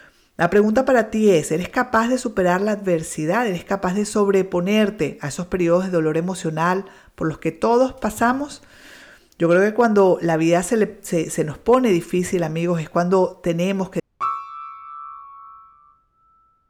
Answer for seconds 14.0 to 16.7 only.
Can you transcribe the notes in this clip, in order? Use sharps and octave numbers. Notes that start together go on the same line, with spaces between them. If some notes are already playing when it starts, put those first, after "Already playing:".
C#6 D6 E6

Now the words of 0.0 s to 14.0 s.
La pregunta para ti es, ¿eres capaz de superar la adversidad? ¿Eres capaz de sobreponerte a esos periodos de dolor emocional por los que todos pasamos? Yo creo que cuando la vida se, nos pone difícil, amigos, es cuando tenemos que